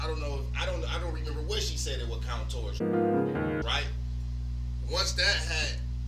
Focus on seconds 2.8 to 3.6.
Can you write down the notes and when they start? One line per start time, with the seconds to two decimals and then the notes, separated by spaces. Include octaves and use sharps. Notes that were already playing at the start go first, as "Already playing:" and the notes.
Already playing: G#2 F3 A#3 B3
2.93 F4
3.14 C#3
3.35 D#2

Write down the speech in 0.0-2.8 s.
I don't know. I don't. I don't remember what she said it would count towards.